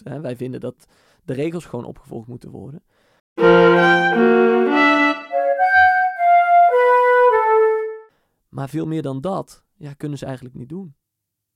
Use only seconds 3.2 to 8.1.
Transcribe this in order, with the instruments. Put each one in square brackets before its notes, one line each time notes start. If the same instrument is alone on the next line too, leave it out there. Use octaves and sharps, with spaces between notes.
[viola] F3 A#4
G5
A#3 F#4
D4 E5
[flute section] C#5 F5
F#5 G6
F5
B4 B5
A4